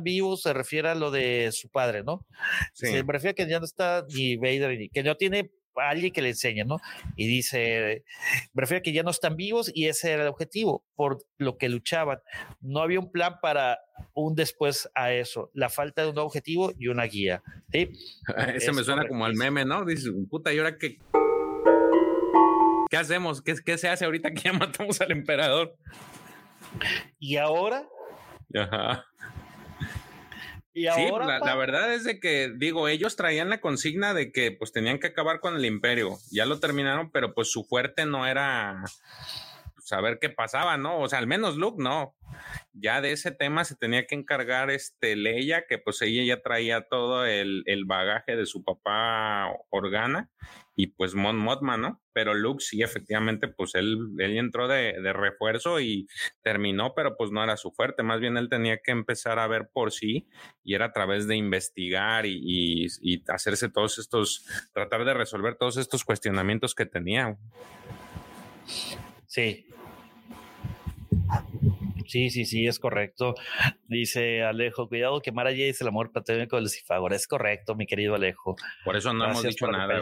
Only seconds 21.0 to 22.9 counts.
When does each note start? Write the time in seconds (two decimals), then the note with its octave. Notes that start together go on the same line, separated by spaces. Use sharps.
21.14 D#4 G4 A4 A#4 G5 D#6
21.65 E4 A4 A#4 C5 D5 D#5
21.92 F4 F#4 B5 C6
22.34 E4 F#4 F5 A5 B5 C#6
22.60 A5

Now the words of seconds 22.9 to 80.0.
qué hacemos? ¿Qué, ¿Qué se hace ahorita que ya matamos al emperador? Y ahora... Ajá. Y ahora, sí, la, la, verdad es de que, digo, ellos traían la consigna de que pues tenían que acabar con el imperio. Ya lo terminaron, pero pues su fuerte no era saber qué pasaba, ¿no? O sea, al menos Luke no. Ya de ese tema se tenía que encargar este Leia, que pues ella ya traía todo el, el bagaje de su papá Organa y pues Mon Mothma, ¿no? Pero Luke sí, efectivamente, pues él, él entró de, de, refuerzo y terminó, pero pues no era su fuerte. Más bien él tenía que empezar a ver por sí y era a través de investigar y, y, y hacerse todos estos, tratar de resolver todos estos cuestionamientos que tenía. Sí. Sí, sí, sí, es correcto. Dice Alejo, cuidado que Mara Jade es el amor platónico de Lucifer. Es correcto, mi querido Alejo. Por eso no hemos dicho nada.